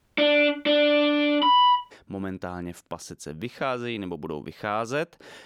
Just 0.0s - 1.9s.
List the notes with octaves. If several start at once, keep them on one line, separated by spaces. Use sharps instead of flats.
D4
D4
B5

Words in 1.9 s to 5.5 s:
momentálně v Pasece vycházejí nebo budou vycházet.